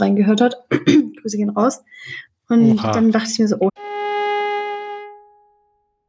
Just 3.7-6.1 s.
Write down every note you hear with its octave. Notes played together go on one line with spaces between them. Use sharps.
G#4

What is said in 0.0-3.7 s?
reingehört hat. Grüße gehen raus. Und Oha. dann dachte ich mir so, oh,